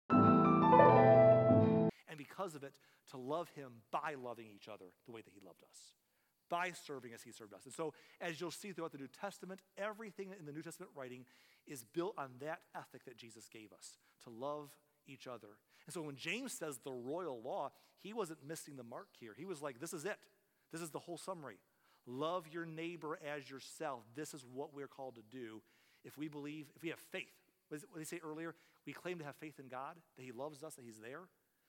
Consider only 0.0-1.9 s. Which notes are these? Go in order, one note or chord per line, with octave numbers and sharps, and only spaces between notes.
A2 E3 G3 B3 E6
E6
D6
A5
B4
B2 A3 D5
G5
E5
E5
E5
A2 E3 A3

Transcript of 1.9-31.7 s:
and because of it, to love Him by loving each other the way that He loved us, by serving as He served us. And so, as you'll see throughout the New Testament, everything in the New Testament writing is built on that ethic that Jesus gave us to love each other. And so, when James says the royal law, he wasn't missing the mark here. He was like, this is it. This is the whole summary. Love your neighbor as yourself. This is what we're called to do if we believe, if we have faith. What did he say earlier? We claim to have faith in God, that He loves us, that He's there.